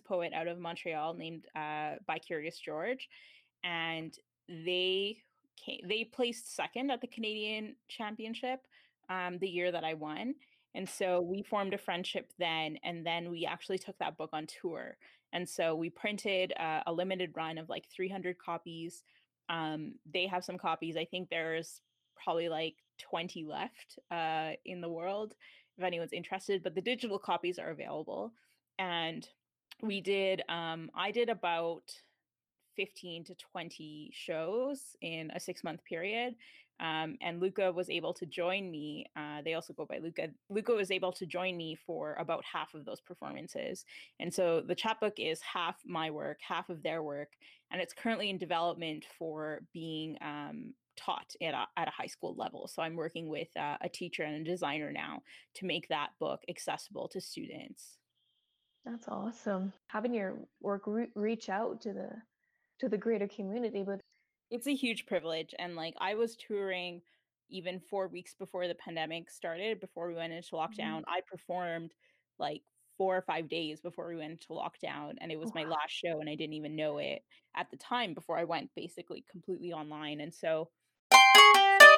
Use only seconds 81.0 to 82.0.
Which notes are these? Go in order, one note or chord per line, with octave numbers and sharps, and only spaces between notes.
G5 C6
G#4 C#6
G4
D5 D#5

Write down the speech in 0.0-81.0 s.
poet out of Montreal named uh, by Curious George, and they came, they placed second at the Canadian Championship um, the year that I won and so we formed a friendship then, and then we actually took that book on tour. And so we printed uh, a limited run of like 300 copies. Um, they have some copies. I think there's probably like 20 left uh, in the world if anyone's interested, but the digital copies are available. And we did, um, I did about 15 to 20 shows in a six month period. Um, and Luca was able to join me. Uh, they also go by Luca. Luca was able to join me for about half of those performances. And so the chapbook is half my work, half of their work. And it's currently in development for being um, taught at a, at a high school level. So I'm working with uh, a teacher and a designer now to make that book accessible to students. That's awesome. Having your work re- reach out to the to the greater community but it's a huge privilege and like i was touring even four weeks before the pandemic started before we went into lockdown mm-hmm. i performed like four or five days before we went into lockdown and it was my last show and i didn't even know it at the time before i went basically completely online and so